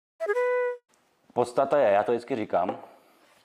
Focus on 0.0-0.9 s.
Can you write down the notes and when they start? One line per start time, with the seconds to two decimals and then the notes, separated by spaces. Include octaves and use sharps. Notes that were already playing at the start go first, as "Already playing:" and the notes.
0.20 E5
0.27 G#4
0.34 B4